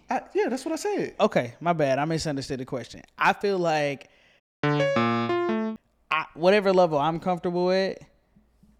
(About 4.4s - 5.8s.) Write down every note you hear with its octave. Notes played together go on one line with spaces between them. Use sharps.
D3
C#5
A#2
F4
A3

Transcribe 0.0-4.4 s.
I, yeah, that's what I said. Okay, my bad. I misunderstood the question. I feel like